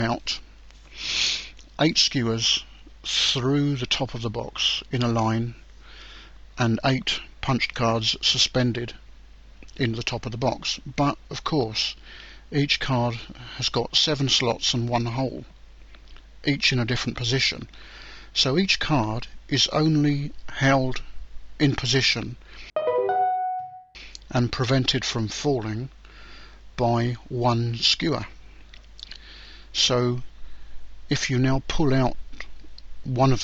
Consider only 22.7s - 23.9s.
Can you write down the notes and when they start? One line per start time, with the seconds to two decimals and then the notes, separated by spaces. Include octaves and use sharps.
22.76 D#5
22.87 B4
22.98 G4
23.09 F#5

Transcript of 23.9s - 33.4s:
and prevented from falling by one skewer. So if you now pull out one of